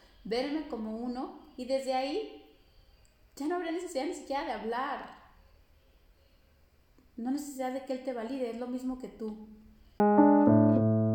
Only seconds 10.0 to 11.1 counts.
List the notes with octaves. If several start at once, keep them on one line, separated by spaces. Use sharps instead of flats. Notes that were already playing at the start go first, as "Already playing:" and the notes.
Already playing: G#3
D4
A2
A2